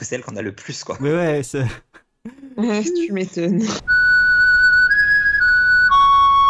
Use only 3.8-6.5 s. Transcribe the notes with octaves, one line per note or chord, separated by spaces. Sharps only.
F#6
G#6
F#6
C#6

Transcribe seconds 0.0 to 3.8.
que c'est elle qu'on a le plus, quoi. Mais ouais, c'est- Ouais, tu m'étonnes.